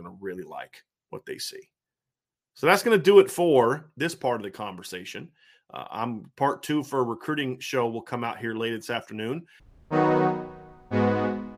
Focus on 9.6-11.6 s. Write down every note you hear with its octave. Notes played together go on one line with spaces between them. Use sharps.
D#3 F#3 B3 D#4 F#4
G#2 G#3 B3 F#4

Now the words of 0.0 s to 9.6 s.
are going to really like what they see. So that's going to do it for this part of the conversation. Uh, I'm part two for a recruiting show will come out here later this afternoon.